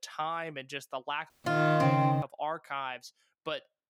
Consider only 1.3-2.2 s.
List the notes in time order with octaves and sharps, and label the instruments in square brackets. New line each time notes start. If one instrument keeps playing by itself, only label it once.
[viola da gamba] D#3 [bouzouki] F4
[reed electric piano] C#3 C#4 [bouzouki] C4